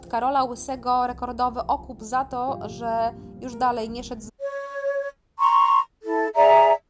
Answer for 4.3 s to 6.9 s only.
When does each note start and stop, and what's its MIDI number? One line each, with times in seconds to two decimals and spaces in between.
4.40 5.08 73
5.40 5.79 82
5.40 5.79 84
5.40 5.79 85
6.03 6.28 64
6.03 6.28 69
6.35 6.72 68
6.35 6.72 74
6.35 6.72 76
6.35 6.72 82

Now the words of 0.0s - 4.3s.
od Karola Łysego rekordowy okup za to, że już dalej nie szedł z